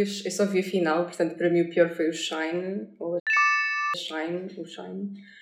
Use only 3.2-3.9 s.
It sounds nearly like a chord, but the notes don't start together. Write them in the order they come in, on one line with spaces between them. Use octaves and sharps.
A6 E7 C#7 D6